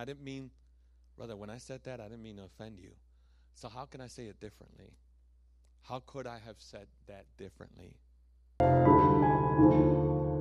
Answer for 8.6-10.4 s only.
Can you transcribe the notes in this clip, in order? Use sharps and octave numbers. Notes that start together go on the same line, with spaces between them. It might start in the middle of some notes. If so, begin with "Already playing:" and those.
Already playing: F1 F2 C3 F3 F5
D2 D3 G3 B5
G#5
D#2 D3 F3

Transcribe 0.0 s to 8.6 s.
I didn't mean, brother, when I said that, I didn't mean to offend you. So, how can I say it differently? How could I have said that differently?